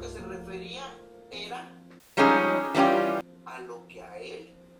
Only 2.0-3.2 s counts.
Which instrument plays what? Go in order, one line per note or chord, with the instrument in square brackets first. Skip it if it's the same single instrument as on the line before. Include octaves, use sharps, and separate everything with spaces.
[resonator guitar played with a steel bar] F3 G3 G#3 C#4 D#4 G#4
E3 G3 C#4 F4 G4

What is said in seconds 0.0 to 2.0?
que se refería era